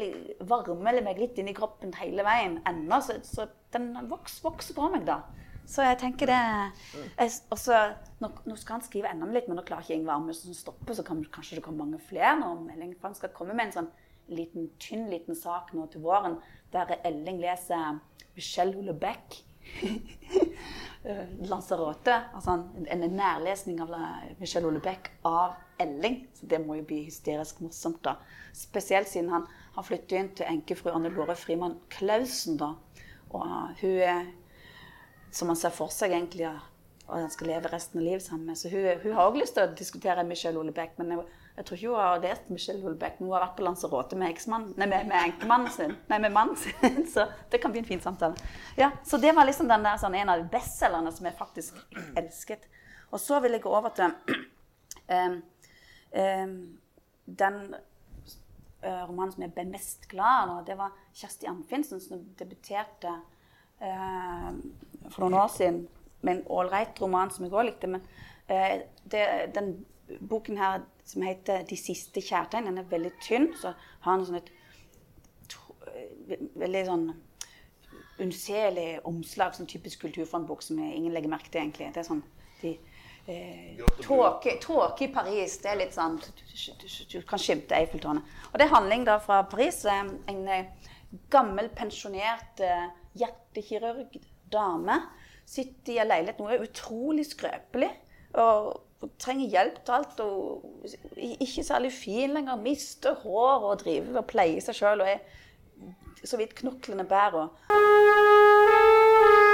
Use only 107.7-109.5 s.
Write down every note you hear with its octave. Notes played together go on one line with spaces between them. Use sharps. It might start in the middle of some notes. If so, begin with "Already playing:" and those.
Already playing: G#4
G#4
A4
G#4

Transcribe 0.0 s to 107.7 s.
varmer meg litt inn i kroppen hele veien ennå. Så, så, den vokser, vokser, på meg, da. Så jeg tenker det jeg, også, nå, nå, skal han skrive enda litt, men nå klarer ikke Ingvar Amundsen å stoppe, så kan, kanskje det kommer mange flere nå. For han skal komme med en sånn liten, tynn liten sak nå til våren der Elling leser Michelle Houellebecq. Lanzarote. Altså en, en nærlesning av Michelle Houellebecq av Elling. Så det må jo bli hysterisk morsomt, da. Spesielt siden han har flyttet inn til enkefru Anne Lore Frimann Klausen, da. Og hun er, som man ser for seg egentlig, og han skal leve resten av livet sammen med. Så hun, hun har òg lyst til å diskutere Michelle Houellebecq, men jeg, jeg tror ikke hun har lest Michelle Houellebecq. Hun har vært på Lanzarote med, nei, med, med enkemannen sin. Nei, med mannen sin. Så det kan bli en fin samtale. Ja, Så det var liksom der, sånn, en av bestselgerne som jeg faktisk elsket. Og så vil jeg gå over til um, um, den uh, romanen som jeg ble mest glad av. Det var Kjersti Anfinsen som debuterte uh, for noen år siden med en ålreit roman som jeg òg likte. Men eh, det, den boken her som heter 'De siste kjærtegn'. Den er veldig tynn. Så har den sånn et veldig sånn unnselig omslag, sånn typisk kulturfondbok som ingen legger merke til, egentlig. Det er sånn de, eh, Tåke i Paris. Det er litt sånn Du, kan skimte Eiffeltårnet. Og det er handling da fra Paris. En eh, gammel, pensjonert eh, hjertekirurg dame sitter i en leilighet. Noe utrolig skrøpelig. Og trenger hjelp til alt. Og ikke særlig fin lenger. Mister hår og driver og pleier seg sjøl og er så vidt knoklene bærer.